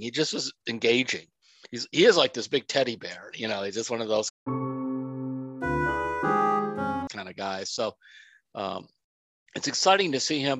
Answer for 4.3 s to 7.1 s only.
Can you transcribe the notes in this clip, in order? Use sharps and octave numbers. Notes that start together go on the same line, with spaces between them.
C3 A4 C#6
D2 D3 F4 B4
E4 G#4 D5 F#6
D#3 F3 G#3 G4 G#4 E6
F2 C#4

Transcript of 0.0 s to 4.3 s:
He just was engaging. He's he is like this big teddy bear you know he's just one of those